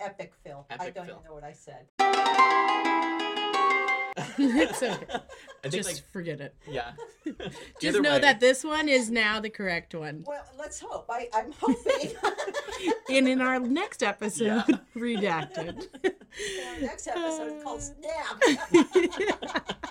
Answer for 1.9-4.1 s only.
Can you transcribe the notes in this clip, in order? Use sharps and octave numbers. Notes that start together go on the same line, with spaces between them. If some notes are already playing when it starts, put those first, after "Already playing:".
G4 E5
E5
G4
A#5
G4 C6
E4
G#4
E4
E4
G#4
G#4
G4 C#6
C5
C5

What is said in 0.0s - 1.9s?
Epic Phil. I don't Phil. even know what I said.